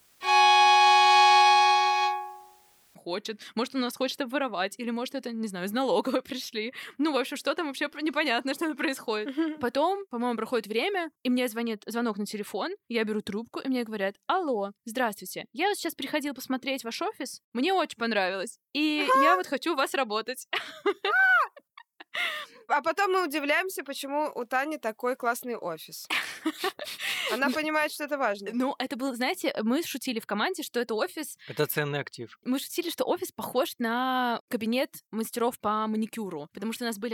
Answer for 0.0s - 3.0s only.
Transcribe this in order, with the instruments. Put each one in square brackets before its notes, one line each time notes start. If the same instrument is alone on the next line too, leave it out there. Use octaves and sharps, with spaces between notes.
[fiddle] F#4 G#5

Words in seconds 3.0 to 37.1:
хочет, может, он нас хочет обворовать, или может, это, не знаю, налоговой пришли. Ну, в общем, что там вообще непонятно, что происходит. Потом, по-моему, проходит время, и мне звонит звонок на телефон, я беру трубку, и мне говорят, алло, здравствуйте, я вот сейчас приходил посмотреть ваш офис, мне очень понравилось, и я вот хочу у вас работать. А потом мы удивляемся, почему у Тани такой классный офис. Она понимает, что это важно. Ну, это было, знаете, мы шутили в команде, что это офис... Это ценный актив. Мы шутили, что офис похож на кабинет мастеров по маникюру, потому что у нас были